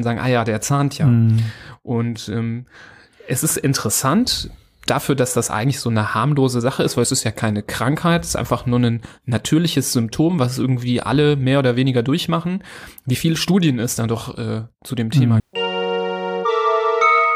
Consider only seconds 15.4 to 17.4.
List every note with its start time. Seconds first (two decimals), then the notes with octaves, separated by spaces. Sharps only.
15.55 F#3 A#4 F7
16.45 A4 A#4 E5 D6
17.01 D#6 E6 C#7